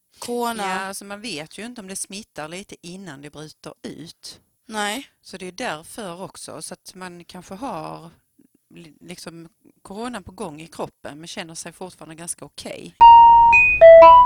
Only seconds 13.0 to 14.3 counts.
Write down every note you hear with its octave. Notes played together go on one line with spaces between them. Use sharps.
A#5
D#7
E5
B5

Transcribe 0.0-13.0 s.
Corona? ja alltså man vet ju inte om det smittar lite innan det bryter ut. Nej. Så det är därför också så att man kanske har liksom coronan på gång i kroppen men känner sig fortfarande ganska okej.